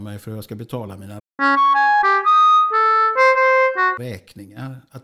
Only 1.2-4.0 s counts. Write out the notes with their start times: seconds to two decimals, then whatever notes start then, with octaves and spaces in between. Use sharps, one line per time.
1.40 C#4
1.56 C#6
1.75 G#5
2.03 G4
2.26 D#6
2.73 A4
3.17 C5
3.36 C5
3.77 F#4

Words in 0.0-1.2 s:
mig för hur jag ska betala mina